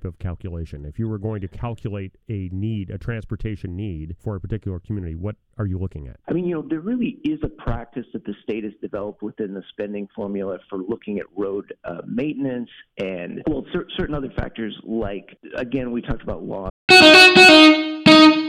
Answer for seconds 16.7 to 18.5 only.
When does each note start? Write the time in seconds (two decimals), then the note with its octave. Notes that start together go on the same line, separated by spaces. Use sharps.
16.90 F#4
17.02 D#4
17.14 F#4
17.37 F#4
17.49 D#4
18.07 D#4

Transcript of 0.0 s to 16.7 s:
of calculation? If you were going to calculate a need, a transportation need for a particular community, what are you looking at? I mean, you know, there really is a practice that the state has developed within the spending formula for looking at road uh, maintenance and, well, cer- certain other factors like, again, we talked about law